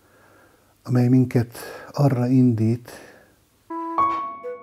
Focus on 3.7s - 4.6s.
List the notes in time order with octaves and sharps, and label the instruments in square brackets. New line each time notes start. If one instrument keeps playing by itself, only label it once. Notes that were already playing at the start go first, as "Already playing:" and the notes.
Already playing: [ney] E4
[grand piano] C#6
[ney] B4